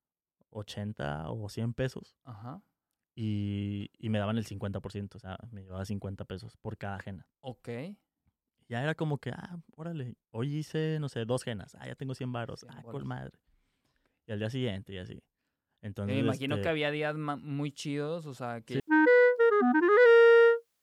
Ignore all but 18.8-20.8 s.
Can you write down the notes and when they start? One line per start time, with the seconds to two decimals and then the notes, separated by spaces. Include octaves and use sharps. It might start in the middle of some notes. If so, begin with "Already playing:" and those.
18.90 D#4
19.07 B4
19.39 A#4
19.51 G#4
19.62 B3
19.74 D#4
19.81 F4
19.89 G#4
19.97 B4
20.06 A#4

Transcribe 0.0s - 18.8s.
80 o 100 pesos. Ajá. Y, y me daban el 50%, o sea, me llevaba 50 pesos por cada henna. Ok. Ya era como que, ah, órale, hoy hice, no sé, dos hennas. Ah, ya tengo 100 varos. 100 Ah, varos. con madre. Y al día siguiente y así. Entonces, Me imagino este, que había días muy chidos, o sea, que Sí.